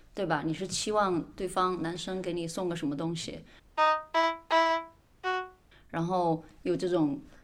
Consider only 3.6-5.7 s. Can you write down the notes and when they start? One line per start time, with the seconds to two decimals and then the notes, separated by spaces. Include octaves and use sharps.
3.77 D#4
4.14 E4
4.50 E4
5.24 F#4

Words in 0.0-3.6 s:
对吧？你是期望对方男生给你送个什么东西，